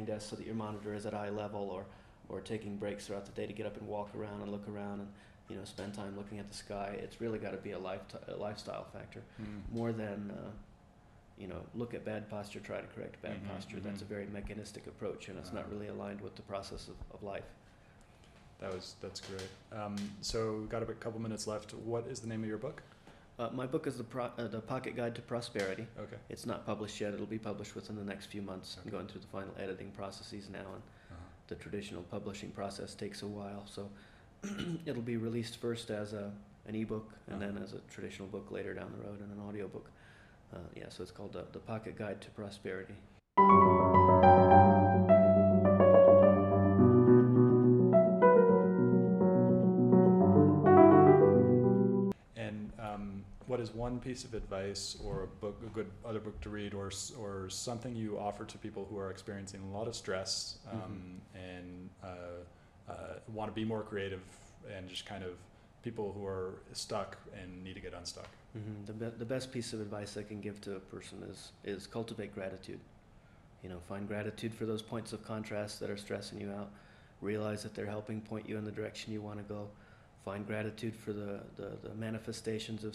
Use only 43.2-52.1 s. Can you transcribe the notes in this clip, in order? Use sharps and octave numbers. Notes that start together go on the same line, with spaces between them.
G3 B5
F#2 C#6
F#2 B5
F#2
F#2 B5
F#2
F#2 G5
F#2
G2 G5
F#3
G2
F#3
G2 E5
G2
G2
F#3
G2 D5
F#3 C#5
F#3 C#5
G2 C#5
G2 D5
G2
G2
G2
B2
B2
B2
B2
B2
B2
B2
F#3
F#3 E5
F#3
F#3 B4
F#3 A#4
F#3
F#3
B2
F#3
F#3
F#3
B2
F#3
F#3
B2
F#3
F#3
G2
D3
D3
G2 F#4
G2 E4
D3 F#4
D3 G4
G2 B4
B2
B2
G3
B2
G3